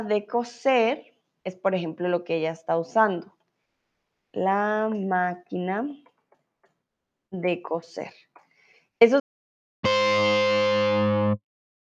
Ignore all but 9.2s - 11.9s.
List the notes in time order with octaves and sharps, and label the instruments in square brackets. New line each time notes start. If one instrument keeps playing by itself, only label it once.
[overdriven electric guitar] G#2 C5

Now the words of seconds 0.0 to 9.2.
de coser es, por ejemplo, lo que ella está usando. La máquina de coser. Eso